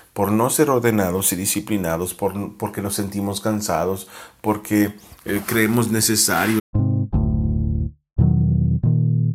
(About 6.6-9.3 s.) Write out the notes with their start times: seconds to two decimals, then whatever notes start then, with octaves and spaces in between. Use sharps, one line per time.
6.75 G#2 C3
7.13 F#1 D2 A2
8.18 E2 B2 D#3 F#3
8.83 A#2 D#3